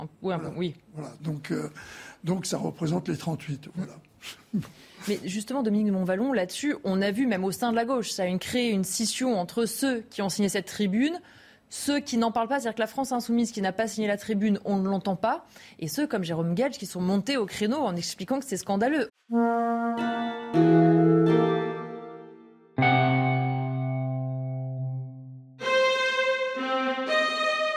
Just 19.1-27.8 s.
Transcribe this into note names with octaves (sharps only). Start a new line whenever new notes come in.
A#3
F#5 A5 B5
E3 F#4 G#4 F5
A4
A#3 G4 A5
C3 F#5
C5
C4
D#5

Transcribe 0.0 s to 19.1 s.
oui, oui. Voilà, donc, euh, donc ça représente les 38. Voilà. Mais justement, Dominique de Montvalon, là-dessus, on a vu même au sein de la gauche, ça a créé une scission entre ceux qui ont signé cette tribune, ceux qui n'en parlent pas, c'est-à-dire que la France insoumise qui n'a pas signé la tribune, on ne l'entend pas. Et ceux comme Jérôme Gage qui sont montés au créneau en expliquant que c'est scandaleux.